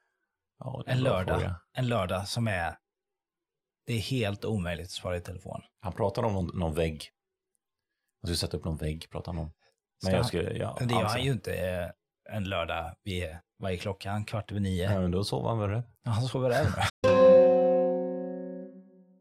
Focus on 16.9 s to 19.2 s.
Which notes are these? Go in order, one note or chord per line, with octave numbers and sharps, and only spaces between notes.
F#3 C4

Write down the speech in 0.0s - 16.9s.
Ja, en lördag. Fråga. En lördag som är... Det är helt omöjligt att svara i telefon. Han pratar om någon, någon vägg. Han skulle sätta upp någon vägg, pratar han om. Men jag skulle, ja, det gör han ju inte eh, en lördag vid, vad är klockan? Kvart över nio. Ja, men då sover han väl räv? Ja, han sover räv